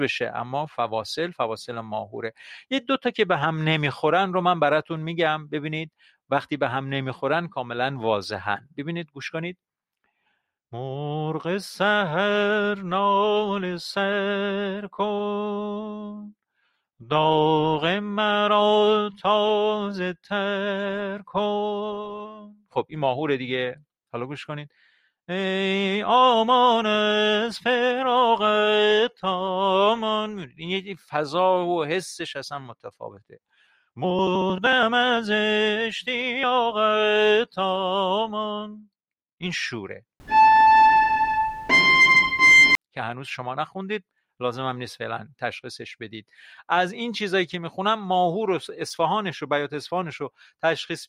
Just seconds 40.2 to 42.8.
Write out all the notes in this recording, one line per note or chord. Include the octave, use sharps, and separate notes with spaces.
A5
C6
C6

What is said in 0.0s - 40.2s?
بشه اما فواصل فواصل ماهوره. یه دوتا که به هم نمی‌خورن رو من براتون میگم. ببینید وقتی به هم نمی‌خورن کاملا واضحن. ببینید گوش کنید. مرغ سهر نال سر کن. داغ مرا تازه تر کن. خب این ماهوره دیگه. حالا گوش کنید ای آمان از فراغت تامان. این یه فضا و حسش اصلا متفاوته. مردم از اشتیاقت تامان. این شوره